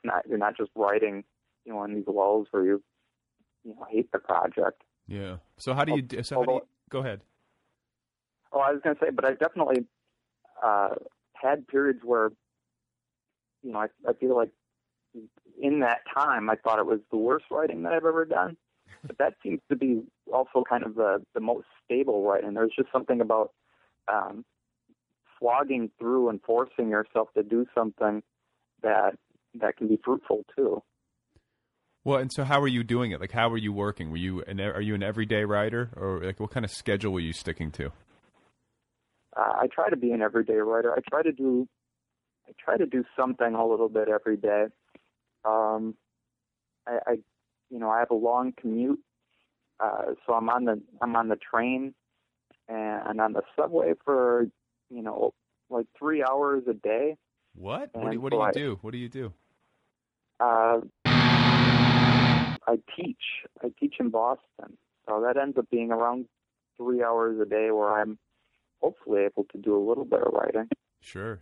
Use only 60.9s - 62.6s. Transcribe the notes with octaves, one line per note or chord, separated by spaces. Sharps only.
D#2 B2